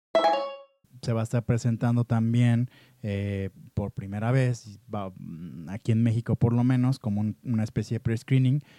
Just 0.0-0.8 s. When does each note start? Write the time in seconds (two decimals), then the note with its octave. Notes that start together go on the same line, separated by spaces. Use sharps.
0.15 E5
0.24 G#5
0.33 C#5